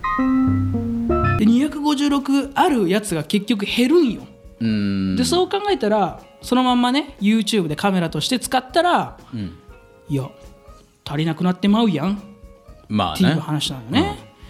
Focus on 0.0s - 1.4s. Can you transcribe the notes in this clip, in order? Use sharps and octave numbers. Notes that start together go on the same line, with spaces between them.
C6 D#6 A#6 B6
C4 E6 B6
G2
A#3
D2 F4 D#5 E6
G2 C3 F5 E6 A6 D#7